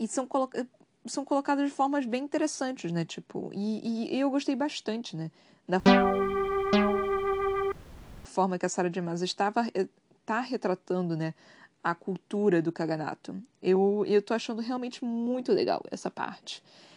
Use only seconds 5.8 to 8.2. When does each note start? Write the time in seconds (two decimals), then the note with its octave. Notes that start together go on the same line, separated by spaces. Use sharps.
5.86 G3 B3 G4
6.73 G#3